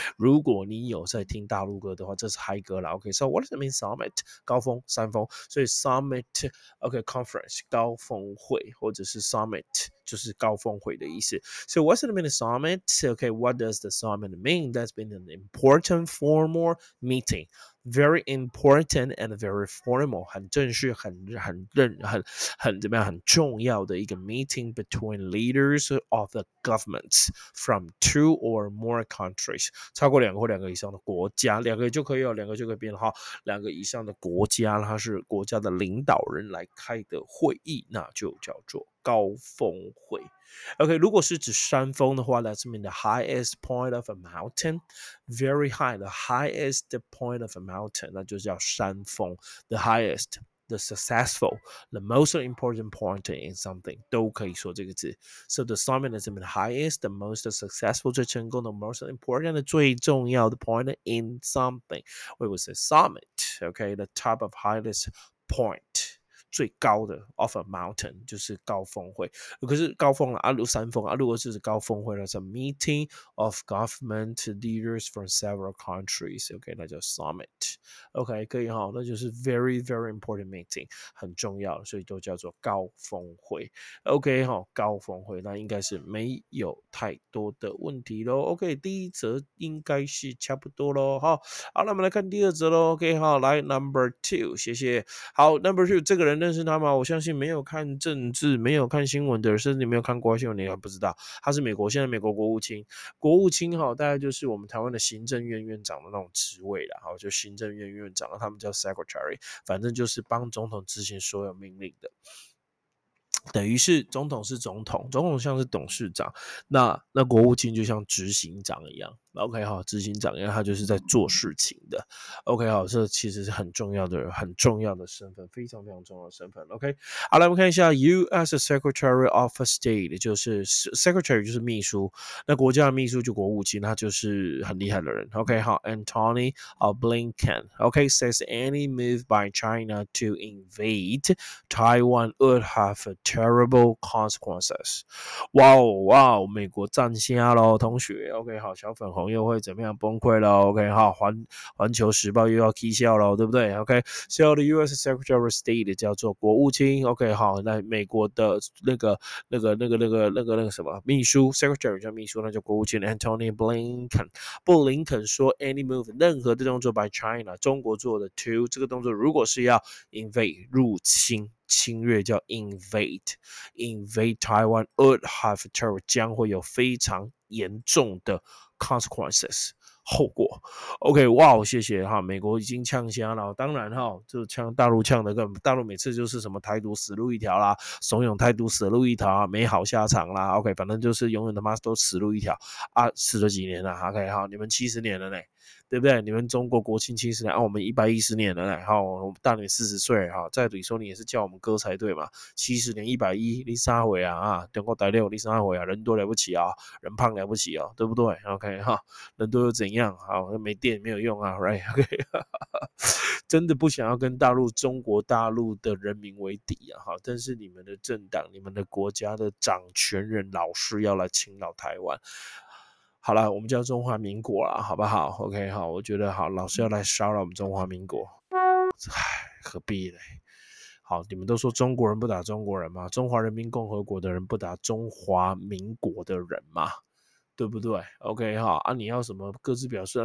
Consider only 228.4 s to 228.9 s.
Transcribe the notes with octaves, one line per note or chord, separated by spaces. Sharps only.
F#4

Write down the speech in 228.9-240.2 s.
唉，何必嘞？好，你们都说中国人不打中国人吗？中华人民共和国的人不打中华民国的人吗？对不对？OK 哈啊，你要什么各自表示？